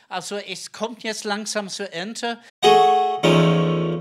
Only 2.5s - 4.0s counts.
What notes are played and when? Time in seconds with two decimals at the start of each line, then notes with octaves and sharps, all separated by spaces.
2.63 A3 F#4 G#4 D#5 F#5
3.23 E2 F3 A3 C#4 D#4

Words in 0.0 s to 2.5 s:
Also es kommt jetzt langsam zur Ernte.